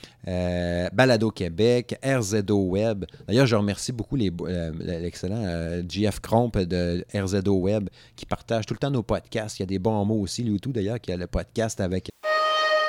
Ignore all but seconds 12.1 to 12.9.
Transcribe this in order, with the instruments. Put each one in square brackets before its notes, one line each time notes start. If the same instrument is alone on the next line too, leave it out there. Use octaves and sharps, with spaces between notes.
[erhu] D#5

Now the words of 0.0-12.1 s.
euh, Balado Québec, RZO Web. D'ailleurs, je remercie beaucoup euh, l'excellent euh, JF Cromp de RZO Web qui partage tout le temps nos podcasts. Il y a des bons mots aussi, lui tout d'ailleurs, qui a le podcast avec